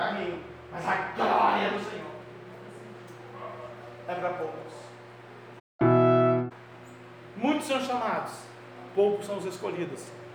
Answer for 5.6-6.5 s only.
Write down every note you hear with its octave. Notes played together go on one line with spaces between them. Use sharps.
B2 E3 E5